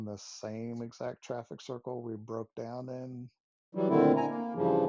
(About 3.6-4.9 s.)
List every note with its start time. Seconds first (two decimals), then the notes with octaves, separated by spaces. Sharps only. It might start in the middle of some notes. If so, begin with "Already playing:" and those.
3.75 E3 F#3 G3
3.89 A#2 D3 D#3 A3 C4 E4
4.17 D3 G#5 A#5
4.29 A#3
4.55 G2 C#3 E3 F3